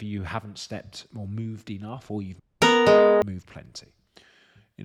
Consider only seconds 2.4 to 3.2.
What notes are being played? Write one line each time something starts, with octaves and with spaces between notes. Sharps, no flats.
B3 A#4
G#3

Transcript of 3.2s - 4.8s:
moved plenty. You